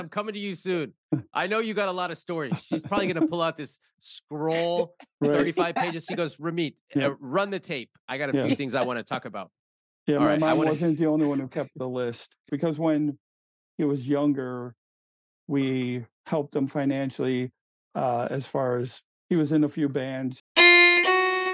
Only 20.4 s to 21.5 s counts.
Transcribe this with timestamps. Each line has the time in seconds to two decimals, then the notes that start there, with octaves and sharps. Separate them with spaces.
20.56 F4
21.05 F#4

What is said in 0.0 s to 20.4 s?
I'm coming to you soon. I know you got a lot of stories. She's probably going to pull out this scroll, right, 35 pages. She goes, Ramit, Yeah. uh, run the tape. I got a Yeah. few things I want to talk about. Yeah, All my right, I mom wanna- wasn't the only one who kept the list because when he was younger, we helped him financially uh, as far as he was in a few bands.